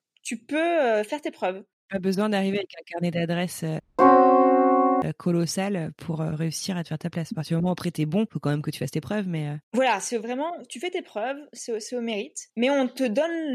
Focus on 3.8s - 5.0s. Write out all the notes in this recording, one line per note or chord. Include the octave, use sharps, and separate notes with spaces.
C4 C#4 F#4 C5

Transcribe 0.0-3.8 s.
tu peux faire tes preuves. Pas besoin d'arriver avec un carnet d'adresses